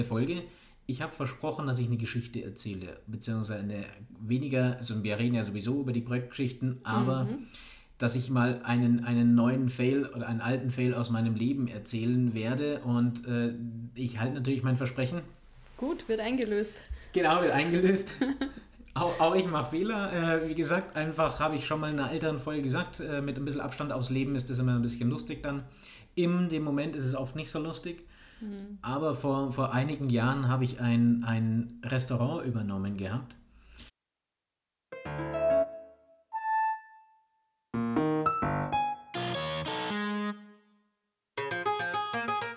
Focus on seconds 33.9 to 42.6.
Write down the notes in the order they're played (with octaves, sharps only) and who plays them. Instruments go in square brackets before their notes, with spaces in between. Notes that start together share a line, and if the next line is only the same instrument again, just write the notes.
[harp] C5
D2
E4
E5
C#4
[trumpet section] A5
[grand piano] A#2
D#3
E6
G1
G#5
[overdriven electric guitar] B1 F4
D#2 C#5
D#4 A4
G#3
[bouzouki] C#3
F3
G#4
F3
G#4
A#3
G#4
A#3